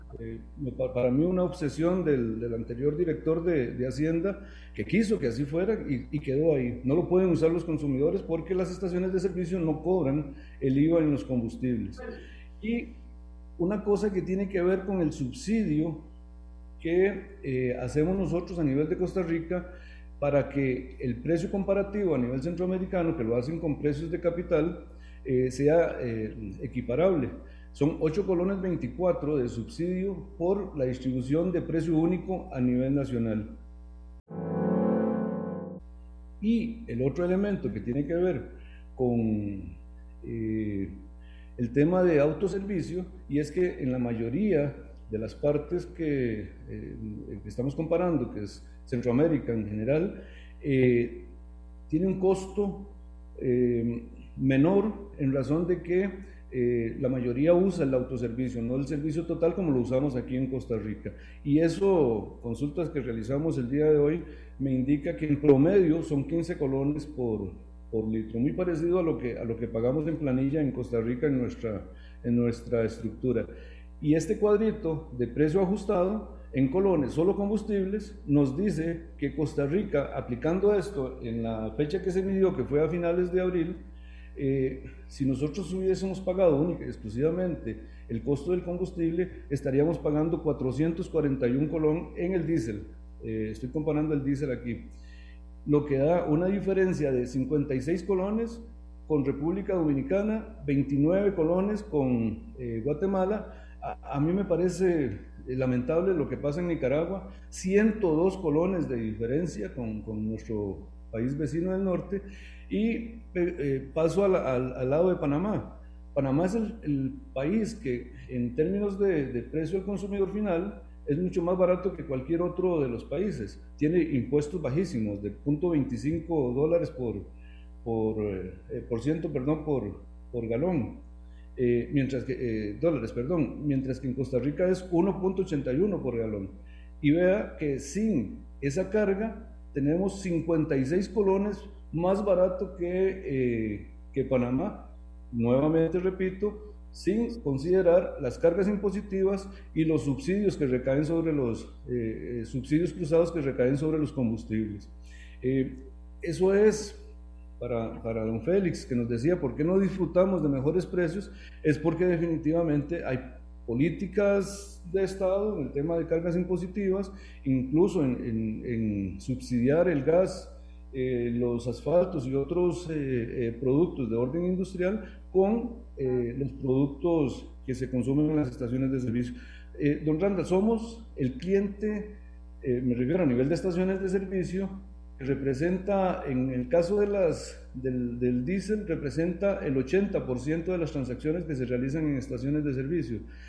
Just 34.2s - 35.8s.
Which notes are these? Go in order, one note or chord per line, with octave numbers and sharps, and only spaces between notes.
F#2 E3 F#3 A3 C4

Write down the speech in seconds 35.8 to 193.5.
Y el otro elemento que tiene que ver con eh, el tema de autoservicio, y es que en la mayoría de las partes que, eh, estamos comparando, que es Centroamérica en general, eh, tiene un costo menor en razón de que eh, la mayoría usa el autoservicio, no el servicio total como lo usamos aquí en Costa Rica. Y eso, consultas que realizamos el día de hoy, me indica que en promedio son 15 colones por, por litro, muy parecido a lo, que, a lo que pagamos en planilla en Costa Rica en nuestra, en nuestra estructura. Y este cuadrito de precio ajustado en colones, solo combustibles, nos dice que Costa Rica, aplicando esto en la fecha que se midió, que fue a finales de abril, eh, si nosotros hubiésemos pagado única exclusivamente el costo del combustible, estaríamos pagando 441 colón en el diésel. Eh, estoy comparando el diésel aquí. Lo que da una diferencia de 56 colones con República Dominicana, 29 colones con eh, Guatemala. A, a, mí me parece lamentable lo que pasa en Nicaragua, 102 colones de diferencia con, con nuestro país vecino del norte y eh, eh, paso al, al, lado de Panamá. Panamá es el, país que en términos de, de, precio al consumidor final es mucho más barato que cualquier otro de los países. Tiene impuestos bajísimos de 0.25 dólares por, por, eh, por ciento, perdón, por, por galón. mientras que, dólares, perdón, mientras que en Costa Rica es 1.81 por galón. Y vea que sin esa carga tenemos 56 colones más barato que, eh, que Panamá. Nuevamente repito, sin considerar las cargas impositivas y los subsidios que recaen sobre los eh, eh, subsidios cruzados que recaen sobre los combustibles. eso es para, para, don Félix, que nos decía, ¿por qué no disfrutamos de mejores precios? Es porque definitivamente hay políticas de Estado en el tema de cargas impositivas, incluso en, en subsidiar el gas eh, los asfaltos y otros eh, eh, productos de orden industrial con los productos que se consumen en las estaciones de servicio. don Randall, somos el cliente, me refiero a nivel de estaciones de servicio, que representa, en el caso de las, del, del diésel, representa el 80% de las transacciones que se realizan en estaciones de servicio.